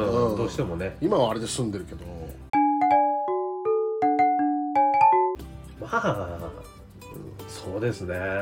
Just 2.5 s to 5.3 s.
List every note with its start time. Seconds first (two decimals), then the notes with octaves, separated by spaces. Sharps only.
2.53 D4 G#5
2.81 F#5
2.91 D5 G#5
3.28 F#4
3.65 A4
4.02 D4 F#5
4.19 F#5
4.39 D4
4.75 C#5 G#5
4.94 G#5
5.01 A5
5.13 F#4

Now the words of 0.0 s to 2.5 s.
うん。どうしてもね。今はあれで住んでるけど。